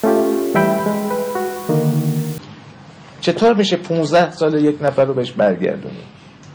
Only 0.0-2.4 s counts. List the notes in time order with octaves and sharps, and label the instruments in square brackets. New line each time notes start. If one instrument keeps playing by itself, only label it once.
[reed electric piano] A3 C#4 F4 G4
E3 G3 E5 G5 B5
G#3
B4
F#4
D3 D#3 A#3